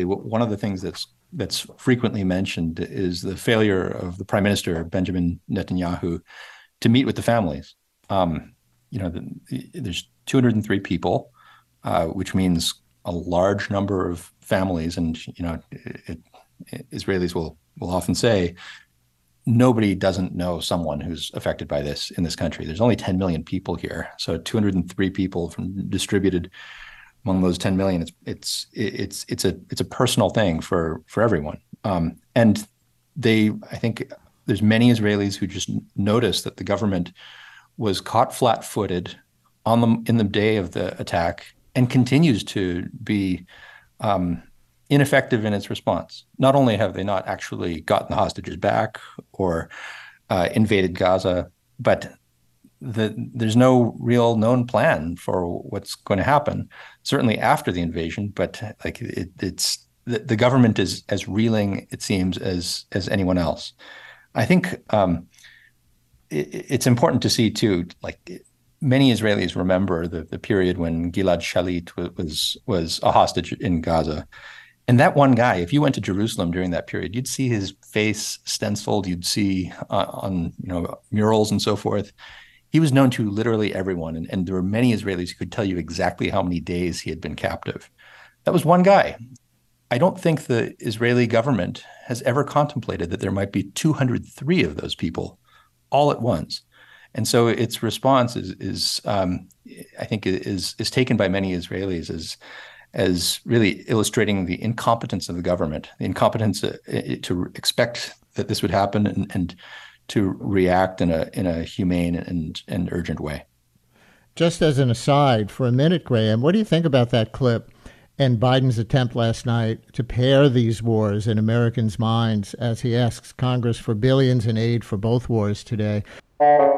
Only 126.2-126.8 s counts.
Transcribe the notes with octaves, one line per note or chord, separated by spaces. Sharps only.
D3
C#3